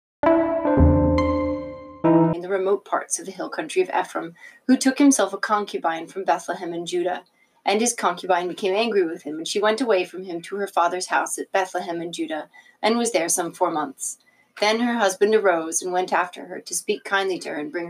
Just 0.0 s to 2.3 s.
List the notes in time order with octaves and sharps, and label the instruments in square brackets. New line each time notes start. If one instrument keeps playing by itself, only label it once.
[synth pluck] D4 E4
[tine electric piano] D4 C5
[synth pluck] E2 C#3
C6
[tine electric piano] E3 D#4 E4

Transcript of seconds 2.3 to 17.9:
in the remote parts of the hill country of Ephraim, who took himself a concubine from Bethlehem in Judah. And his concubine became angry with him, and she went away from him to her father's house at Bethlehem in Judah, and was there some four months. Then her husband arose and went after her to speak kindly to her and bring